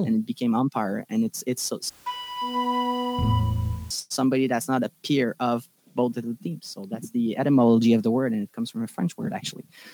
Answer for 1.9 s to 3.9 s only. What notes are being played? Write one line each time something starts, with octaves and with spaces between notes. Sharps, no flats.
B5
B3
E1 A2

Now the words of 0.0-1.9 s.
and it became umpire. And it's it's